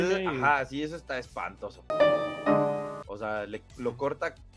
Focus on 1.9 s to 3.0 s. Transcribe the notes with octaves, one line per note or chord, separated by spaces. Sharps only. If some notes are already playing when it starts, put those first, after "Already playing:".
Already playing: D#5
D5
D3 G#3 D4 D#5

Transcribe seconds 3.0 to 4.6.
O sea, le- lo corta